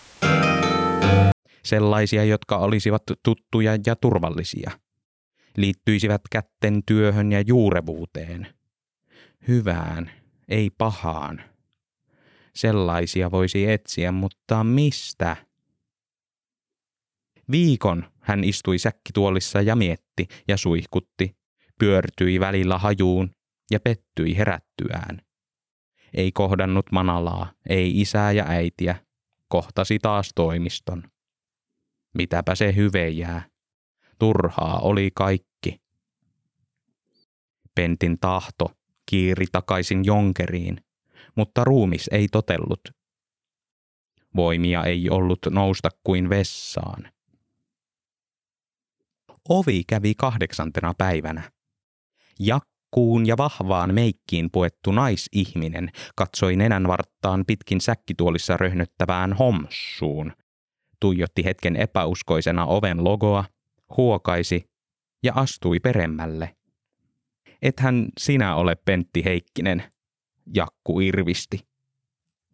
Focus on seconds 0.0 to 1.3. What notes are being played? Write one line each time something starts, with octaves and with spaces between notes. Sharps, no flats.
F2 D#3 G3 F5
D#5
A4
G2 F3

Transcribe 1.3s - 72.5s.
sellaisia, jotka olisivat tuttuja ja turvallisia. Liittyisivät kätten työhön ja juurevuuteen. Hyvään, ei pahaan. Sellaisia voisi etsiä, mutta mistä? Viikon hän istui säkkituolissa ja mietti ja suihkutti, pyörtyi välillä hajuun ja pettyi herättyään. Ei kohdannut Manalaa, ei isää ja äitiä, kohtasi taas toimiston. Mitäpä se hyve jää. Turhaa oli kaikki. Pentin tahto kiiri takaisin jonkeriin, mutta ruumis ei totellut. Voimia ei ollut nousta kuin vessaan. Ovi kävi kahdeksantena päivänä. Jakkuun ja vahvaan meikkiin puettu naisihminen katsoi nenänvarttaan pitkin säkkituolissa röhnöttävään homsuun, tuijotti hetken epäuskoisena oven logoa, huokaisi ja astui peremmälle. Ethän sinä ole Pentti Heikkinen, Jakku irvisti.